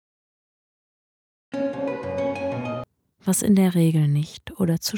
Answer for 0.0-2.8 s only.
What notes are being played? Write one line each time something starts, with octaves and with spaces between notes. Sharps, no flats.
C#4
C2
B4
F#2
C#4
G#5
B2
D#5